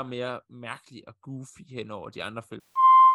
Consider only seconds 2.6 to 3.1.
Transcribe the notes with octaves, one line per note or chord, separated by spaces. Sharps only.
C6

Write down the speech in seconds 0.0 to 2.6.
og mere mærkelig og goofy hen over de andre film.